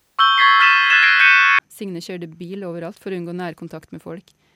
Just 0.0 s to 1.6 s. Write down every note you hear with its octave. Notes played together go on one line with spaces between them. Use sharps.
C#6 E6 G6 G7
C#6 G#6 A6 B6 C7
E6 F6 A6 B6 D#7 E7
F6 F#6 G#6 A6 B6 E7
F#6 G#6 A#6 C7 D7 D#7
F#6 G6 A#6 C#7 D#7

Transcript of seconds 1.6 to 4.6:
Signe kjørte bil overalt for å unngå nærkontakt med folk.